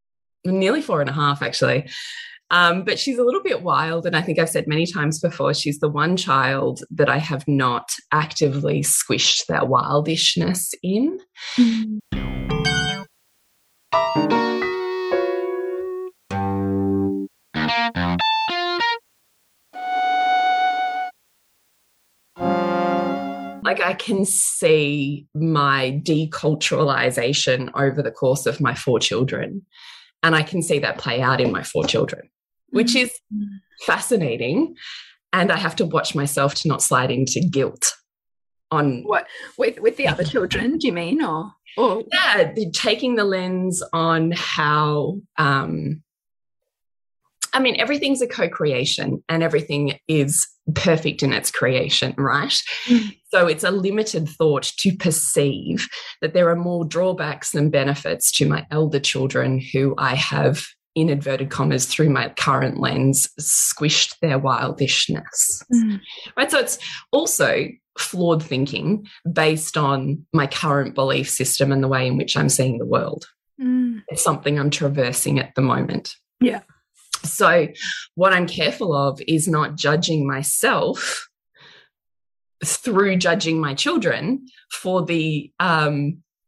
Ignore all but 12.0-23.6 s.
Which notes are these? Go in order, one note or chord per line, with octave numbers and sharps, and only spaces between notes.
D#1 C2 B2
D3 E3 A4
F#5 G6
G3
E5 A#5 B5 D6
D#3 G#3 D4
A#3 D4 F#4 A#4
D#6 B6
F4 B4 C#5
G2
D#2
A#3
F2
A5
F4
A#4
F#5
F3 G3 C#4 F5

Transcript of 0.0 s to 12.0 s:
nearly four and a half actually. Um, but she's a little bit wild, and I think I've said many times before, she's the one child that I have not actively squished that wildishness in. Mm.